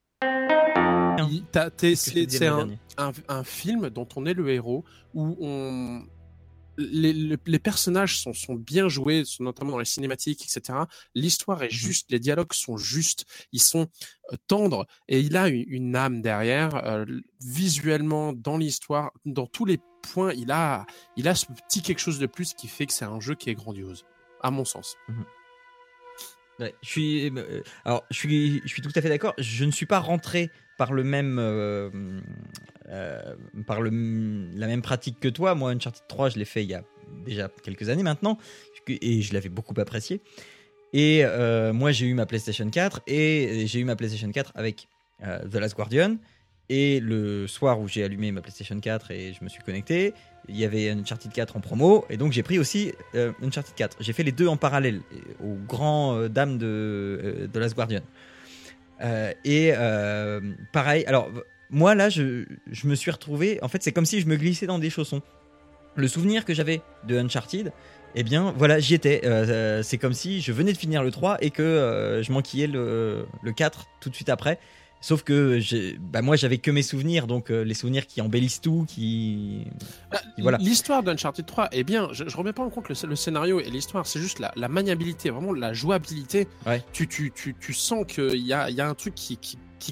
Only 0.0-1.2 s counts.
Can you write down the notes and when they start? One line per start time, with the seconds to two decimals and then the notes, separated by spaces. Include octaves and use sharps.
0.22 C4
0.50 D#4
0.76 F2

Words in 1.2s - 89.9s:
hein. C'est un, un film dont on est le héros, où on. Les, les- les personnages sont, sont bien joués, sont notamment dans les cinématiques, etc. L'histoire est juste, les dialogues sont justes, ils sont euh, tendres, et il a une, une âme derrière, euh, visuellement, dans l'histoire, dans tous les points, il a, il a ce petit quelque chose de plus qui fait que c'est un jeu qui est grandiose, à mon sens. Je suis, euh, alors, je suis, je suis tout à fait d'accord. Je ne suis pas rentré par le même, euh, euh, par le, la même pratique que toi. Moi, Uncharted 3, je l'ai fait il y a déjà quelques années maintenant, et je l'avais beaucoup apprécié. Et moi, j'ai eu ma PlayStation 4 et j'ai eu ma PlayStation 4 avec The Last Guardian. Et le soir où j'ai allumé ma PlayStation 4 et je me suis connecté, il y avait Uncharted 4 en promo et donc j'ai pris aussi euh, Uncharted 4. J'ai fait les deux en parallèle aux grands euh, dames de euh, The Last Guardian. Euh, et pareil, alors moi là je, je me suis retrouvé, en fait c'est comme si je me glissais dans des chaussons. Le souvenir que j'avais de Uncharted, eh bien voilà j'y étais. C'est comme si je venais de finir le 3 et que je manquillais le, le 4 tout de suite après. Sauf que bah, moi j'avais que mes souvenirs, donc euh, les souvenirs qui embellissent tout, qui... Bah, Voilà. L'histoire d'Uncharted 3 est bien. Je, je remets pas en compte le, le scénario et l'histoire, c'est juste la, la maniabilité, vraiment la jouabilité. Ouais. Tu, tu, tu, tu sens qu'il y a, y a un truc qui, qui, qui